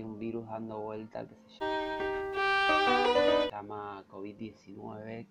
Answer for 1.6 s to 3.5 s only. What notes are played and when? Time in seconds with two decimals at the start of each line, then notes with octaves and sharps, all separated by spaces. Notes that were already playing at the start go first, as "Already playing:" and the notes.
Already playing: D#4 G4
2.00 G4
2.35 G4
2.69 D#4
2.87 B3
3.05 B4
3.15 D4
3.28 D#4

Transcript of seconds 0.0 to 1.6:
un virus dando vuelta que se